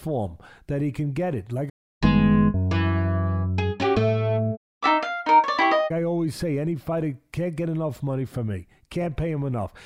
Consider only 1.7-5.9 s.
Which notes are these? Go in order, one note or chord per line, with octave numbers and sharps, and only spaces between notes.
F#1 D#3 G#3 B3
F#2
E3
G#4
C#4 F#4 G4
A2 A3
D#4 F#4 E5 D6
F5
D#4 A#4
C#5 D5
E4 G4 C#6
D#5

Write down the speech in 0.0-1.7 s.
form that he can get it. Like